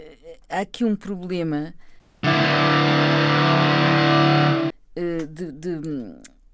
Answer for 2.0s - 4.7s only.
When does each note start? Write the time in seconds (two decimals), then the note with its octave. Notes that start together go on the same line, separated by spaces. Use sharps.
2.24 D3 E4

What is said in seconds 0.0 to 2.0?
há aqui um problema